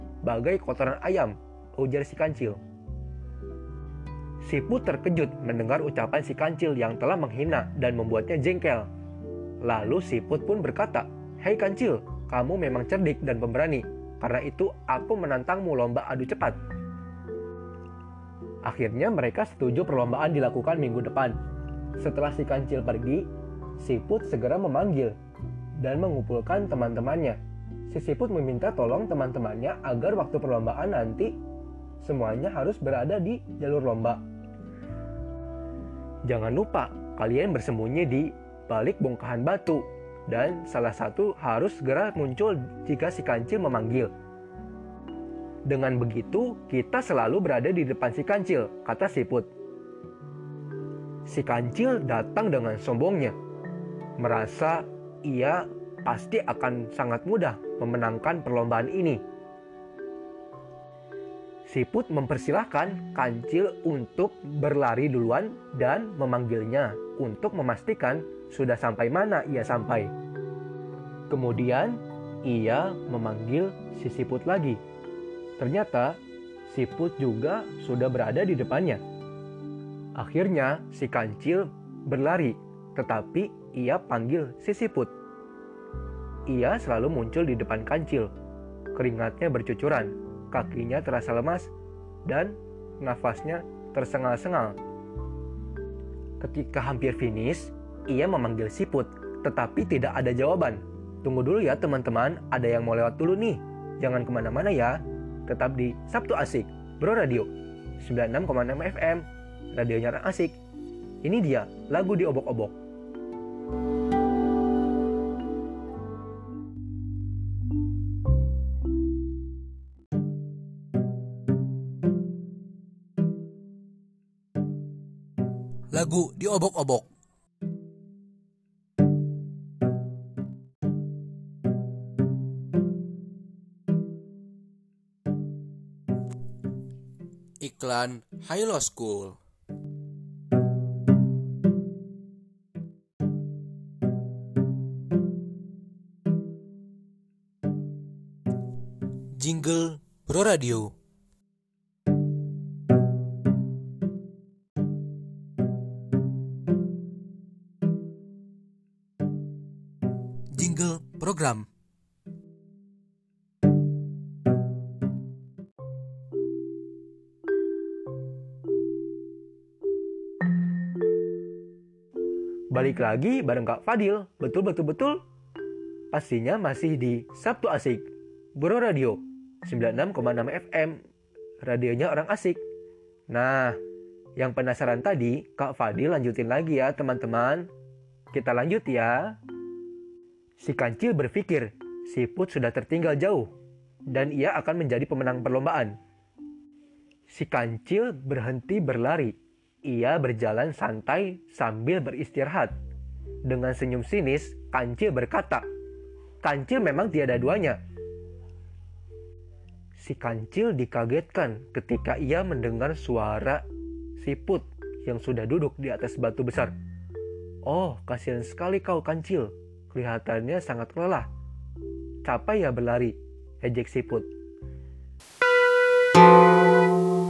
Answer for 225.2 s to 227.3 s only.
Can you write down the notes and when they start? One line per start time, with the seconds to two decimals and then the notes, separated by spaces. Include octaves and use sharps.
225.42 B4 F6
226.15 F3 F#4 A4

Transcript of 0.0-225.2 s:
bagai kotoran ayam, ujar si kancil. Siput terkejut mendengar ucapan si kancil yang telah menghina dan membuatnya jengkel. Lalu Siput pun berkata, Hei kancil, kamu memang cerdik dan pemberani. Karena itu aku menantangmu lomba adu cepat. Akhirnya mereka setuju perlombaan dilakukan minggu depan. Setelah si kancil pergi, Siput segera memanggil dan mengumpulkan teman-temannya. Si Siput meminta tolong teman-temannya agar waktu perlombaan nanti semuanya harus berada di jalur lomba. Jangan lupa, kalian bersembunyi di balik bongkahan batu, dan salah satu harus segera muncul jika si kancil memanggil. Dengan begitu, kita selalu berada di depan si kancil, kata siput. Si kancil datang dengan sombongnya, merasa ia pasti akan sangat mudah memenangkan perlombaan ini. Siput mempersilahkan kancil untuk berlari duluan dan memanggilnya untuk memastikan sudah sampai mana ia sampai. Kemudian ia memanggil si siput lagi. Ternyata siput juga sudah berada di depannya. Akhirnya si kancil berlari, tetapi ia panggil si siput. Ia selalu muncul di depan kancil. Keringatnya bercucuran, kakinya terasa lemas, dan nafasnya tersengal-sengal. Ketika hampir finish, ia memanggil siput, tetapi tidak ada jawaban. Tunggu dulu ya teman-teman, ada yang mau lewat dulu nih. Jangan ke mana-mana ya. Tetap di Sabtu Asik, Bro Radio, 96,6 FM, radionya orang asik. Ini dia, lagu di obok-obok. Lagu di obok-obok. Hilo School. Jingle Pro Radio. Jingle program. Balik lagi bareng Kak Fadil. Betul, betul, betul. Pastinya masih di Sabtu Asik. Bro Radio 96,6 FM. Radionya orang asik. Nah, yang penasaran tadi, Kak Fadil lanjutin lagi ya teman-teman. Kita lanjut ya. Si kancil berpikir, si Put sudah tertinggal jauh. Dan ia akan menjadi pemenang perlombaan. Si kancil berhenti berlari ia berjalan santai sambil beristirahat. Dengan senyum sinis, Kancil berkata, Kancil memang tiada duanya. Si Kancil dikagetkan ketika ia mendengar suara siput yang sudah duduk di atas batu besar. Oh, kasihan sekali kau Kancil. Kelihatannya sangat lelah. Capek ya berlari, ejek siput.